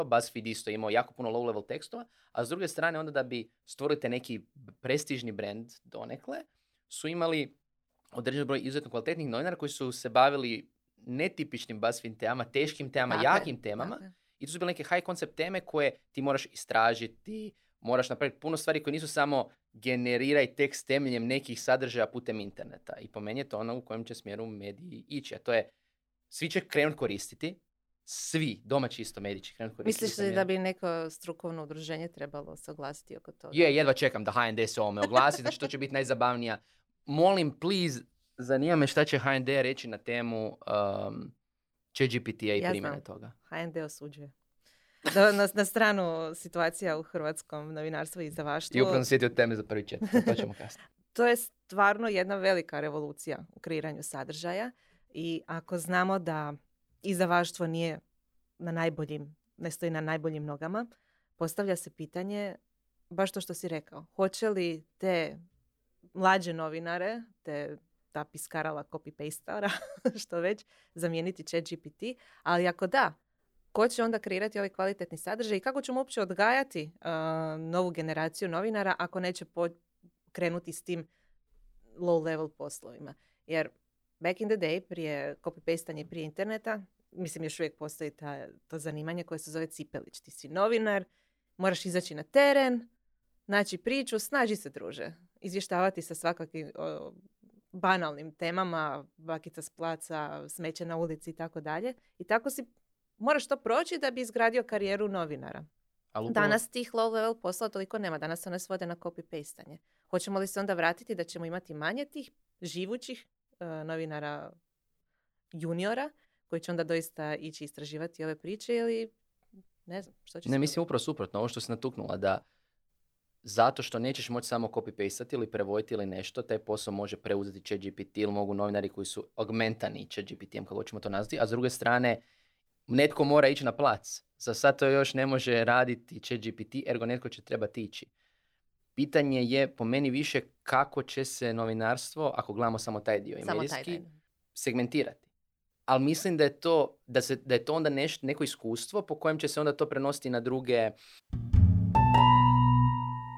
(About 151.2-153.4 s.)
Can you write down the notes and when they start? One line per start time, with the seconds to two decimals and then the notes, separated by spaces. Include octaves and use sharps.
151.33 A#2
151.53 F2 G#2
151.95 B1 B2 A5
152.14 A#5 B5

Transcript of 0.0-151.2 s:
BuzzFeed isto imao jako puno low-level tekstova, a s druge strane onda da bi stvorite neki prestižni brand donekle, su imali određen broj izuzetno kvalitetnih novinara koji su se bavili netipičnim BuzzFeed temama, teškim temama, jakim temama. I to su bile neke high concept teme koje ti moraš istražiti, moraš napraviti puno stvari koje nisu samo generiraj tekst temeljem nekih sadržaja putem interneta. I po meni je to ono u kojem će smjeru mediji ići. A to je, svi će krenuti koristiti, svi domaći isto mediji će krenuti koristiti. Misliš li da bi neko strukovno udruženje trebalo se oglasiti oko toga? Je, jedva čekam da HND se ovome oglasi, znači to će biti najzabavnija. Molim, please, zanima me šta će HND reći na temu um, GPT-a i ja primjene toga. HND osuđuje. Da, na, na stranu situacija u hrvatskom novinarstvu i izdavaštvu. I upravo sjetio teme za prvi čet, to ćemo kasnije. to je stvarno jedna velika revolucija u kreiranju sadržaja i ako znamo da izdavaštvo nije na najboljim, ne stoji na najboljim nogama, postavlja se pitanje, baš to što si rekao, hoće li te mlađe novinare, te ta piskarala copy-pastara, što već, zamijeniti chat GPT, ali ako da, ko će onda kreirati ovaj kvalitetni sadržaj i kako ćemo uopće odgajati novu generaciju novinara ako neće krenuti s tim low level poslovima. Jer back in the day, prije copy-pastanja prije interneta, mislim još uvijek postoji ta, to zanimanje koje se zove cipelić. Ti si novinar, moraš izaći na teren, naći priču, snaži se druže. Izvještavati sa svakakvim banalnim temama, bakica s placa, smeće na ulici i tako dalje. I tako si moraš to proći da bi izgradio karijeru novinara. Ali Danas tih low level posla toliko nema. Danas se one svode na copy-pastanje. Hoćemo li se onda vratiti da ćemo imati manje tih živućih novinara juniora koji će onda doista ići istraživati ove priče ili ne znam što će Ne, mislim upravo suprotno. Ovo što se natuknula da zato što nećeš moći samo copy-pastati ili prevoditi ili nešto, taj posao može preuzeti ChatGPT ili mogu novinari koji su augmentani ChatGPT-em, kako ćemo to nazvati, a s druge strane netko mora ići na plac. Za sad to još ne može raditi ChatGPT, ergo netko će trebati ići. Pitanje je po meni više kako će se novinarstvo, ako gledamo samo taj dio i medijski, segmentirati. Ali mislim da je to, da se, da je to onda neš, neko iskustvo po kojem će se onda to prenositi na druge,